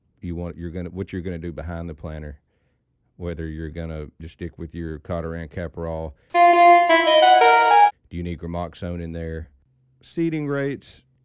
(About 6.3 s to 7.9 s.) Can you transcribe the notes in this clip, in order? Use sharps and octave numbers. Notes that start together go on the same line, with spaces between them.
F4
F4
E4
D#5
F#5
A#4
G#5